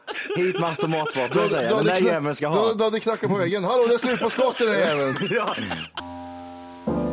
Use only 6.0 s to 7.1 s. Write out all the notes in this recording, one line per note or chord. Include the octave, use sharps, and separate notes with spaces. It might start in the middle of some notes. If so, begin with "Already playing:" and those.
Already playing: F2
D2 D3 F3 B3 C5
D5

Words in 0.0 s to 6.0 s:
Hit med automatvapen Du, säger jag. Den där jäveln ska ha. du hade knackat på väggen. Hallå, det är slut på skott i den här jäveln. Ja.